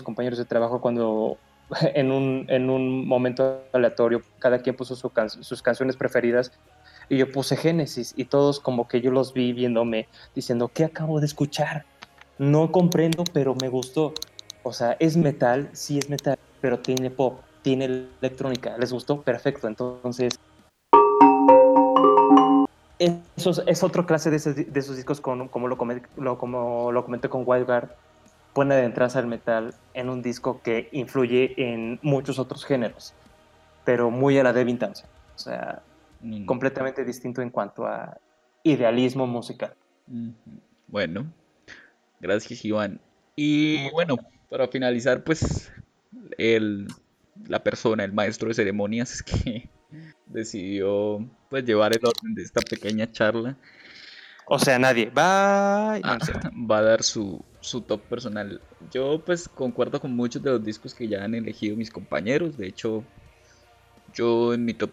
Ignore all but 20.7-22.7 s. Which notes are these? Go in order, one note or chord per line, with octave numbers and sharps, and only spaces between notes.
G#4 A#5
C#4 A#5
C5 A#5
C#4 A#5
C6
G#4
A#5
C#4
C6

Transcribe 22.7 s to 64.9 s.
eso es, otra clase de, esos discos como, lo, como lo comenté con Wildguard. Pueden adentrarse al metal en un disco que influye en muchos otros géneros, pero muy a la de Vintage. O sea, mm. completamente distinto en cuanto a idealismo musical. Bueno, gracias Iván. Y bueno, para finalizar, pues el, la persona, el maestro de ceremonias que decidió pues llevar el orden de esta pequeña charla. O sea, nadie va, va a dar su, su top personal. Yo pues concuerdo con muchos de los discos que ya han elegido mis compañeros. De hecho, yo en mi top